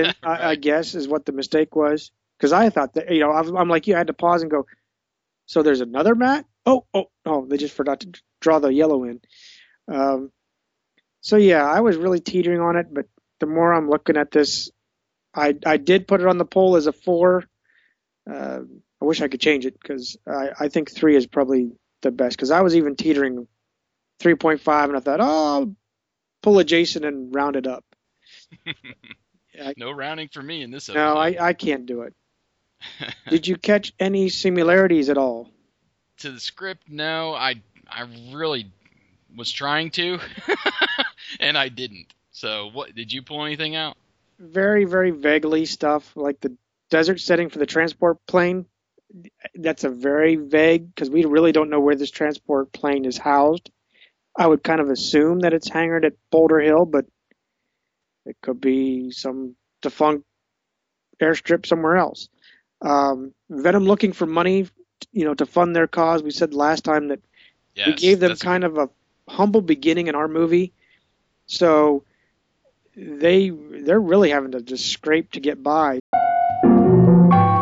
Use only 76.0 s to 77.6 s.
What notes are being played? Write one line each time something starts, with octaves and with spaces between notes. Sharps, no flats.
F5 F#5
G3 A#3 C4 F4
B2 F3 F#4
F3 B4
G#2 G5 C#6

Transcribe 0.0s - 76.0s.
right. I, I, guess is what the mistake was. Because I thought that you know I'm like you I had to pause and go. So there's another Matt. Oh oh oh! They just forgot to draw the yellow in. Um, so yeah, I was really teetering on it, but the more I'm looking at this, I I did put it on the poll as a four. Uh, I wish I could change it because I, I think three is probably the best. Because I was even teetering 3.5, and I thought, oh, I'll pull a Jason and round it up. I, no rounding for me in this. Episode. No, I, I can't do it. Did you catch any similarities at all? To the script, no. I I really was trying to, and I didn't. So, what did you pull anything out? Very, very vaguely stuff like the desert setting for the transport plane. That's a very vague because we really don't know where this transport plane is housed. I would kind of assume that it's hangared at Boulder Hill, but it could be some defunct airstrip somewhere else. Um, Venom looking for money, you know, to fund their cause. We said last time that yes, we gave them kind of a humble beginning in our movie, so they they're really having to just scrape to get by.